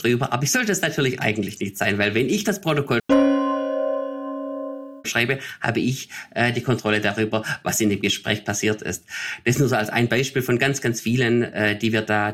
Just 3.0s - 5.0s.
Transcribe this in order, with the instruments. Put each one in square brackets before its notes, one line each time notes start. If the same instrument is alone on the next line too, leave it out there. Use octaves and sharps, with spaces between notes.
[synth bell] C#4 C5 C#5 D#5 C6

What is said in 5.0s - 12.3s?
schreibe, habe ich äh, die Kontrolle darüber, was in dem Gespräch passiert ist. Das nur so als ein Beispiel von ganz, ganz vielen, äh, die wir da,